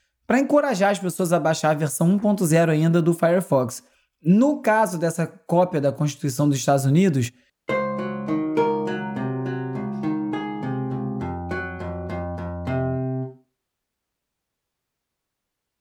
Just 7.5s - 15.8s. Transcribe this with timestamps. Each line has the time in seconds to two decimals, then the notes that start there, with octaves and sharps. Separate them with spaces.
7.69 C#2 C5
7.99 F#3
8.28 D#3
8.57 C#2 A#4
8.87 F#3
9.16 C3
9.46 F#3
9.75 C#2
10.03 D#3
10.33 C#2 G#4
10.63 C3
10.91 C#2
11.21 F2
11.51 F#3
11.80 F2
12.10 F2
12.38 F2
12.67 C3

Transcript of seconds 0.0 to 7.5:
para encorajar as pessoas a baixar a versão 1.0 ainda do Firefox. No caso dessa cópia da Constituição dos Estados Unidos,